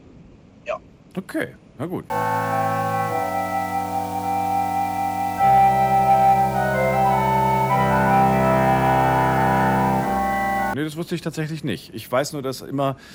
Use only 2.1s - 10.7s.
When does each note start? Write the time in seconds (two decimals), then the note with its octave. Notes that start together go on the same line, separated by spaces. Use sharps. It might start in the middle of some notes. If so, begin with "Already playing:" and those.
Already playing: A2 E3 A3 C4 F#5 A5
2.47 E5 G5
3.05 G2 F#3 B3
4.21 E5 G5
5.37 C2 C3 F#3 E5 G5
6.53 D#5 F#5
6.72 C5 E5
6.91 E5 G5
7.04 B5
7.11 F#5 A5
7.68 C2 C3 E3 G3 C4 G5 B5
7.89 F#5 A5
8.07 E5 G5
8.27 E5 G5
8.65 G5 B5
8.85 F#5 A5
10.00 C2 B2 A3 C4 G5 B5
10.58 F#5 A5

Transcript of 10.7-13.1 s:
Nee, das wusste ich tatsächlich nicht. Ich weiß nur, dass immer